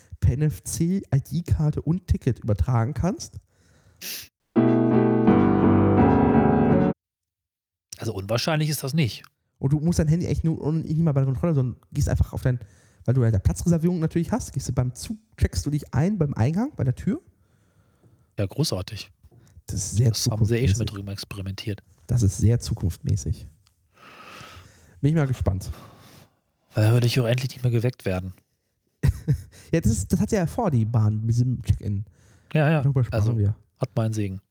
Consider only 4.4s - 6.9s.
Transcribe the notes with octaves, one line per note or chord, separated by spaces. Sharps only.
B2 A3 E4 G4
B2 A3 E4 G4
G1 G2 E3 B3
G1 G2 E3 B3
E1 D2 C#3
E1 D2 C#3
F#1 D3 F#3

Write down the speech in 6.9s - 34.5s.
Also unwahrscheinlich ist das nicht. Und du musst dein Handy echt nur nicht mal bei der Kontrolle, sondern gehst einfach auf dein, weil du ja der Platzreservierung natürlich hast, gehst du beim Zug, checkst du dich ein beim Eingang, bei der Tür. Ja, großartig. Das ist sehr Das haben sie eh schon mit zukunftsmäßig. drüben experimentiert. Das ist sehr zukunftsmäßig. Bin ich mal gespannt. Weil da würde ich auch endlich nicht mehr geweckt werden. Ja, das, ist, das hat ja vor, die Bahn mit diesem Check-in. Ja, ja. Darüber Also wir. hat meinen Segen.